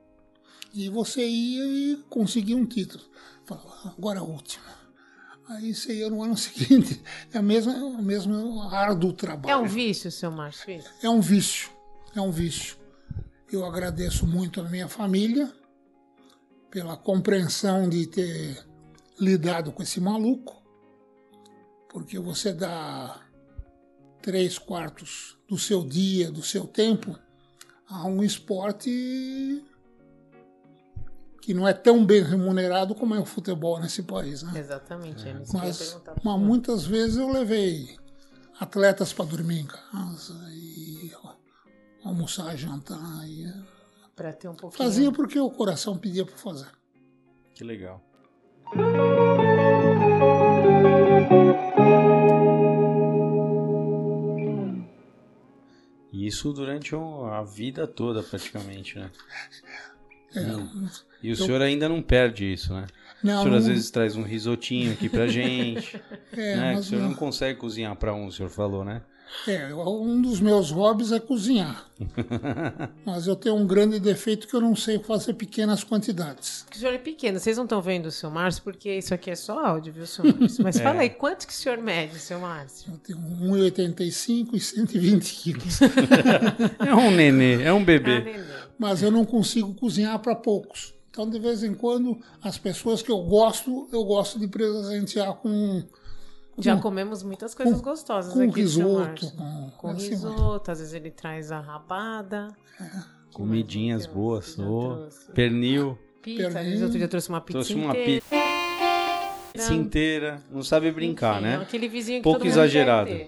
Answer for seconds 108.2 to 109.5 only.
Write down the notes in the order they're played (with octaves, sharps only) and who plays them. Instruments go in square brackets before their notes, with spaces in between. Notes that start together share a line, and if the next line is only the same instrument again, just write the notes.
[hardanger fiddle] D4 [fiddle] F4
[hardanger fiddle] F4 [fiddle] G4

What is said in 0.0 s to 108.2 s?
E você ia e conseguia um título. Falava, agora é o último. Aí ia no ano seguinte. É a mesma, o mesmo árduo trabalho. É um vício, seu Márcio? É um vício. É um vício. Eu agradeço muito a minha família pela compreensão de ter lidado com esse maluco, porque você dá três quartos do seu dia, do seu tempo, a um esporte que não é tão bem remunerado como é o futebol nesse país, né? Exatamente. É Mas, mas muitas vezes eu levei atletas para dormir em casa e almoçar, jantar. E Pra ter um pouquinho. fazia porque o coração pedia para fazer. Que legal. E isso durante a vida toda, praticamente, né? Hum. E o senhor ainda não perde isso, né? o Não, senhor às não- vezes traz um risotinho aqui pra gente, é, né? Que o senhor não- não consegue cozinhar pra um, o senhor falou, né? é, um dos meus hobbies é cozinhar. mas eu tenho um grande defeito que eu não sei fazer pequenas quantidades. O senhor é pequeno, vocês não estão vendo o seu Márcio, porque isso aqui é só áudio, viu, seu Márcio? Mas fala aí, quanto que o senhor mede, seu Márcio? Eu tenho 1,85 e 120 quilos. É um nenê, é um bebê. neném. mas eu não consigo cozinhar para poucos. Então, de vez em quando, as pessoas que eu gosto, eu gosto de presentear com, Já comemos muitas coisas gostosas com aqui, risoto. Com, Com assim, risoto, às vezes ele traz a rabada. Comidinhas Já boas, ô, pernil. Pizza, às Pernil. vezes outro dia trouxe uma pizza Trouxe uma inteira.